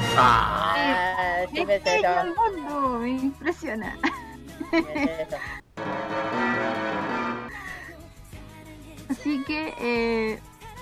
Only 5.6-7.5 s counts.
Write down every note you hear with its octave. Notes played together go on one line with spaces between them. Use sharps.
G#2
G2
G#2
G#2
G#2
A#2
G#2
G#2
G2
G#2
A#2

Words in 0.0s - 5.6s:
Ah, sí me el mundo, me impresiona.